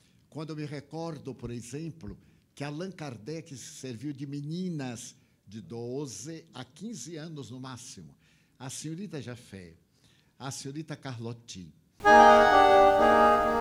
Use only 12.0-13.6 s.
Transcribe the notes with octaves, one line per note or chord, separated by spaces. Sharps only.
A#3 D#4 G#4 G#5
G5
F#5
D4 G4
A#3 D#4 G#4
A#3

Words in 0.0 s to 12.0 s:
Quando eu me recordo, por exemplo, que Allan Kardec se serviu de meninas de 12 a 15 anos no máximo. A senhorita Jafé, a senhorita Carlotti,